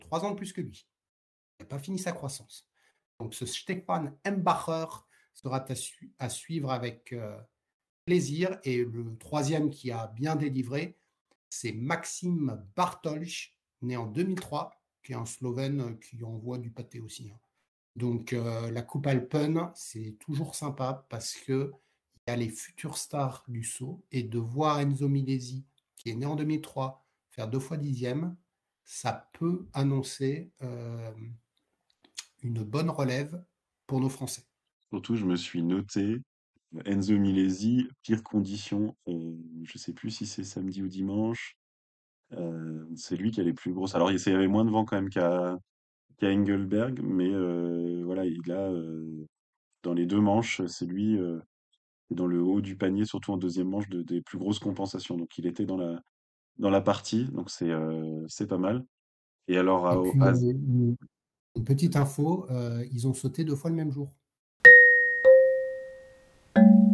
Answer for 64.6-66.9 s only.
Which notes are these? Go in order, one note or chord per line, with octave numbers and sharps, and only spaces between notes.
B4 A#6
C5
G3 A3 C#5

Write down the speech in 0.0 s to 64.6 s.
trois ans de plus que lui. Il n'a pas fini sa croissance. Donc ce Stefan Embacher sera à, suivre avec euh, plaisir. Et le troisième qui a bien délivré, c'est Maxime Bartolch, né en 2003, qui est un Slovène qui envoie du pâté aussi. Hein. Donc euh, la Coupe Alpen, c'est toujours sympa parce que il y a les futures stars du saut et de voir Enzo Milesi, qui est né en 2003, faire deux fois dixième, ça peut annoncer euh, une bonne relève pour nos Français. Surtout, je me suis noté Enzo Milesi, pire condition. Euh, je ne sais plus si c'est samedi ou dimanche. Euh, c'est lui qui a les plus grosses. Alors, il y avait moins de vent quand même qu'à Engelberg, mais voilà, il a dans les deux manches, c'est lui dans le haut du panier, surtout en deuxième manche, des plus grosses compensations. Donc, il était dans la, dans la partie, donc c'est euh, c'est pas mal. Et alors, à, une, petite info, euh, ils ont sauté deux fois le même jour.